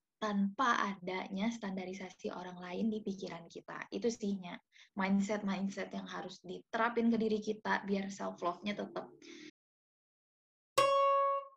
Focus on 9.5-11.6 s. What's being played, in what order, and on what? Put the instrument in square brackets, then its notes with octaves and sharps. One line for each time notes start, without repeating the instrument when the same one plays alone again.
[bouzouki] C#5